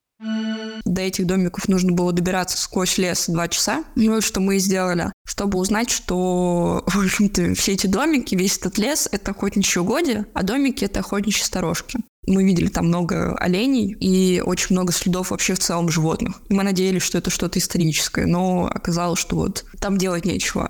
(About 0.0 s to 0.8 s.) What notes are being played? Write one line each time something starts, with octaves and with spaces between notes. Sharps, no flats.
A3 F#6